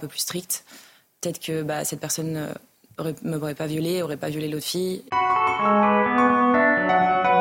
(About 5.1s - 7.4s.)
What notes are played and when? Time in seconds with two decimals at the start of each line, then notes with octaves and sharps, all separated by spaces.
5.12 F#4 B5
5.30 C#6
5.36 A4
5.47 C#6
5.59 G#3
5.65 E6
5.83 B4 D6
6.06 B3
6.18 C#6
6.30 B3
6.54 D4 E5
6.77 F#3
6.89 F#5
7.01 F#3
7.24 B4 F#5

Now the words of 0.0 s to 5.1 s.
peu plus strictes, peut-être que bah, cette personne ne m'aurait pas violée, aurait pas violé l'autre fille.